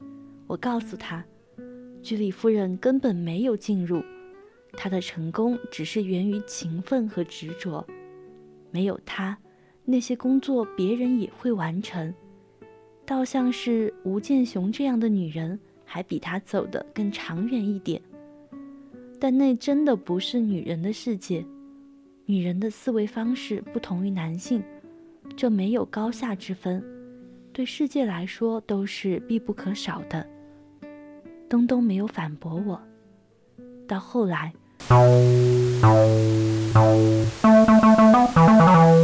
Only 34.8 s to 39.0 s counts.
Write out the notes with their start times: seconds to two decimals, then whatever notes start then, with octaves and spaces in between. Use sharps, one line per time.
34.90 B2
35.83 A2
36.75 A2
37.44 A3
37.68 A3
37.83 A3
37.98 A3
38.14 B3
38.36 E3
38.48 A3
38.60 E3
38.67 F#3
38.74 E3